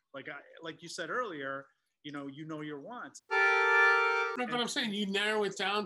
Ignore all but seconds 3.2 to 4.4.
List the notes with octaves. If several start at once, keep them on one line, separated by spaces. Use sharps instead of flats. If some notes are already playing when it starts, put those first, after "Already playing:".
G4 A4 A#4 A5 D6 F6